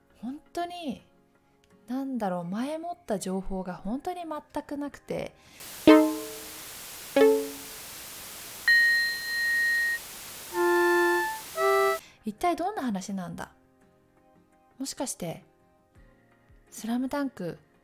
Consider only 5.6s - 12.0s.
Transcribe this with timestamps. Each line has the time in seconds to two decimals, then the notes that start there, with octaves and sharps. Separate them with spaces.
5.87 D#4 A4 C6
7.16 C#4 A4
8.68 A#6
10.54 F4 A5
11.57 G4 E5